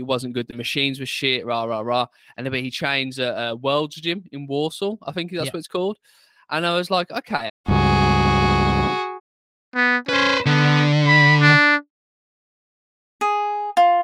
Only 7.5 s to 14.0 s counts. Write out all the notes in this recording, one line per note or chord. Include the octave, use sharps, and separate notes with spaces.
C#2 G2 F#4 G#4
B3
C#4 B4 C5
D3 B3
B5
D4
G#4
F4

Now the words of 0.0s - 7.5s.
It wasn't good. The machines were shit, rah rah rah. And then he trains at a World's Gym in Walsall, I think that's Yeah. what it's called. And I was like, okay.